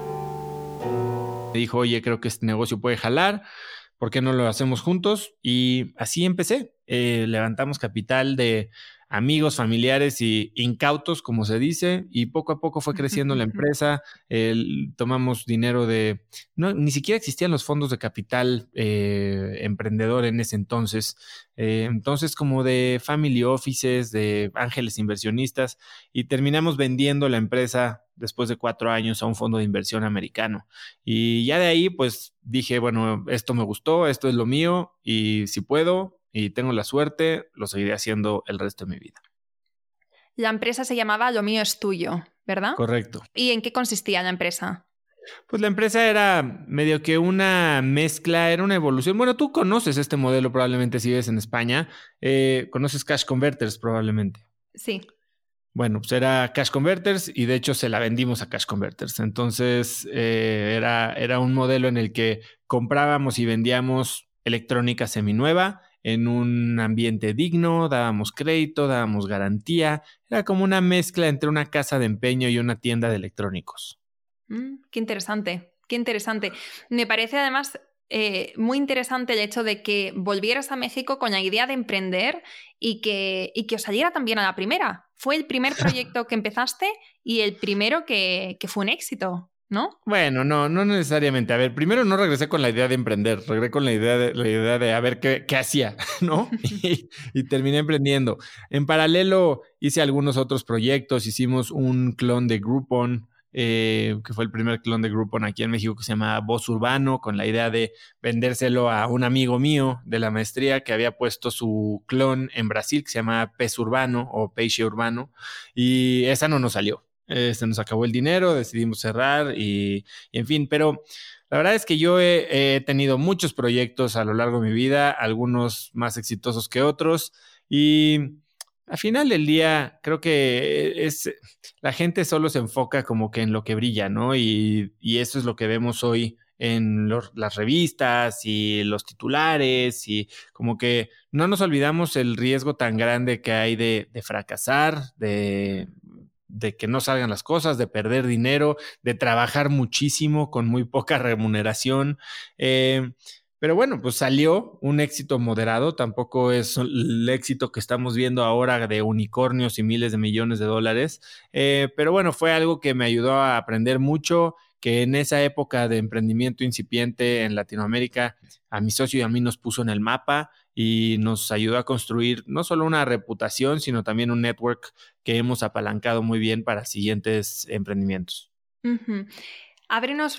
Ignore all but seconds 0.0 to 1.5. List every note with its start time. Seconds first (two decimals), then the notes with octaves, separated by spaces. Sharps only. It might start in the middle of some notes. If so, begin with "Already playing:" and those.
Already playing: D2 D3 G3
0.80 A#2 F#3 B3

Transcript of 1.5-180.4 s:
dijo, oye, creo que este negocio puede jalar, ¿por qué no lo hacemos juntos? Y así empecé. Eh, levantamos capital de amigos, familiares y incautos, como se dice, y poco a poco fue creciendo la empresa. tomamos dinero de, no, ni siquiera existían los fondos de capital eh, emprendedor en ese entonces. Eh, entonces, como de family offices, de ángeles inversionistas, y terminamos vendiendo la empresa después de cuatro años a un fondo de inversión americano. Y ya de ahí, pues dije, bueno, esto me gustó, esto es lo mío, y si puedo, y tengo la suerte, lo seguiré haciendo el resto de mi vida. La empresa se llamaba Lo mío es tuyo, ¿verdad? Correcto. ¿Y en qué consistía la empresa? Pues la empresa era medio que una mezcla, era una evolución. Bueno, tú conoces este modelo probablemente si vives en España. Eh, conoces Cash Converters probablemente. Sí. Bueno, pues era Cash Converters y de hecho se la vendimos a Cash Converters. Entonces eh, era, era un modelo en el que comprábamos y vendíamos electrónica seminueva en un ambiente digno, dábamos crédito, dábamos garantía, era como una mezcla entre una casa de empeño y una tienda de electrónicos. Mm, qué interesante, qué interesante. Me parece además eh, muy interesante el hecho de que volvieras a México con la idea de emprender y que, y que os saliera también a la primera. Fue el primer proyecto que empezaste y el primero que, que fue un éxito. ¿No? Bueno, no, no necesariamente. A ver, primero no regresé con la idea de emprender, regresé con la idea de, la idea de a ver qué, qué hacía, ¿no? Y, terminé emprendiendo. En paralelo hice algunos otros proyectos, hicimos un clon de Groupon, eh, que fue el primer clon de Groupon aquí en México que se llama Voz Urbano, con la idea de vendérselo a un amigo mío de la maestría que había puesto su clon en Brasil, que se llama Pez Urbano o Peixe Urbano, y esa no nos salió se este, nos acabó el dinero, decidimos cerrar y, en fin, pero la verdad es que yo he, tenido muchos proyectos a lo largo de mi vida, algunos más exitosos que otros y al final del día creo que es la gente solo se enfoca como que en lo que brilla, ¿no? Y, eso es lo que vemos hoy en las revistas y los titulares y como que no nos olvidamos el riesgo tan grande que hay de, de fracasar, de, de que no salgan las cosas, de perder dinero, de trabajar muchísimo con muy poca remuneración. Eh, Pero bueno, pues salió un éxito moderado, tampoco es el éxito que estamos viendo ahora de unicornios y miles de millones de dólares, eh, pero bueno, fue algo que me ayudó a aprender mucho, que en esa época de emprendimiento incipiente en Latinoamérica, a mi socio y a mí nos puso en el mapa y nos ayudó a construir no solo una reputación, sino también un network que hemos apalancado muy bien para siguientes emprendimientos. Ábrenos